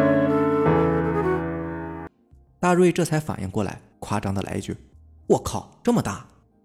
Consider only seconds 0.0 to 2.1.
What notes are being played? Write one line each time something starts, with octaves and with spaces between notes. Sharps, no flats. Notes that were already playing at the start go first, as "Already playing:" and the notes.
Already playing: F#2 D3 A3 D4 C#5
A4
E2 C#3 E3
A4
G#4
F#4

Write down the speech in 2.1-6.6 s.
大瑞这才反应过来，夸张的来一句：“我靠，这么大！”